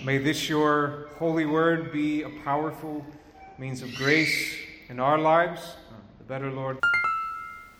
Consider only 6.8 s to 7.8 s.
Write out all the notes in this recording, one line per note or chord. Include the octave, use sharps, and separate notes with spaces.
F6
C7
E6